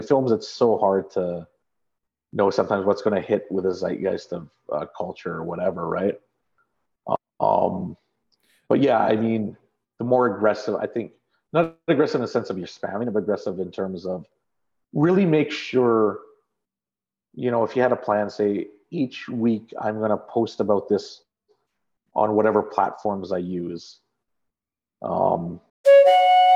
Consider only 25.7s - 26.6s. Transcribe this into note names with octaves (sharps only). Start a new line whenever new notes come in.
C#5
F#5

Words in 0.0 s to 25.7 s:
films, it's so hard to know sometimes what's going to hit with a zeitgeist of uh, culture or whatever, right? Um, but yeah, I mean, the more aggressive, I think, not aggressive in the sense of you're spamming, but aggressive in terms of really make sure you know, if you had a plan, say each week I'm going to post about this on whatever platforms I use, um,